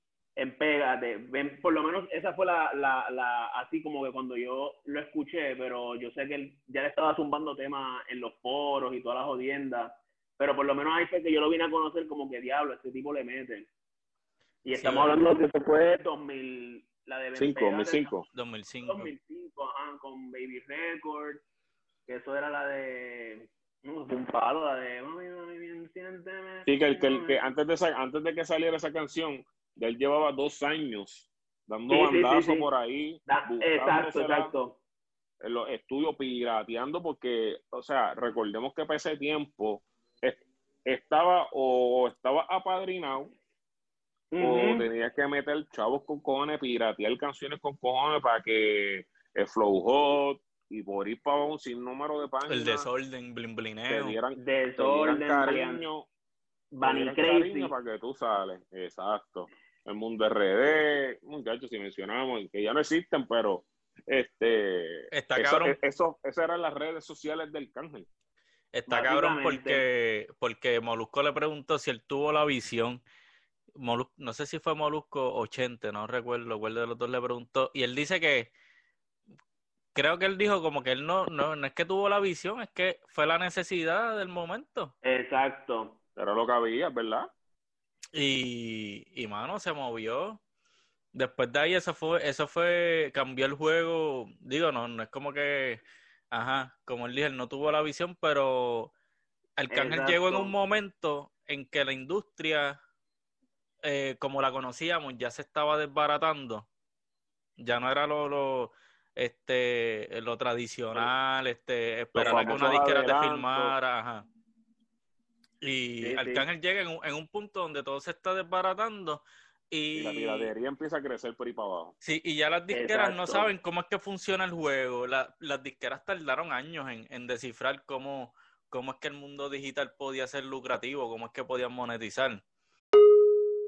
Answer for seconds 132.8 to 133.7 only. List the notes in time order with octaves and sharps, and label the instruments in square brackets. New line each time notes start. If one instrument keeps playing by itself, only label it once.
[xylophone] G#4